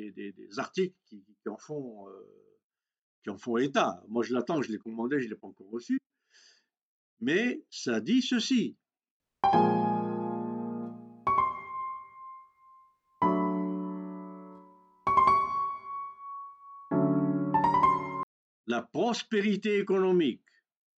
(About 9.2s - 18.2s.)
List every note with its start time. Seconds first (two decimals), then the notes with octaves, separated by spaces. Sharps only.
9.44 G5
9.53 A#2 F3 G#3 G#5
11.27 C#6
11.38 C6
13.22 F#3 A3 D4 B5
15.07 C#6
15.17 C6
15.27 C#6
16.91 D3 F#3 A3 C#4
17.54 A5
17.64 A#5
17.74 B5
17.83 C6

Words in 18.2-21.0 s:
La prospérité économique